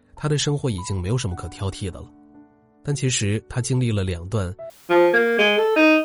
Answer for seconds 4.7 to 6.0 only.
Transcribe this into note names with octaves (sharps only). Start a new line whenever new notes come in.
F3
A#3
G#3
A4
D#4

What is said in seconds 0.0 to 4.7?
她的生活已经没有什么可挑剔的了。但其实她经历了两段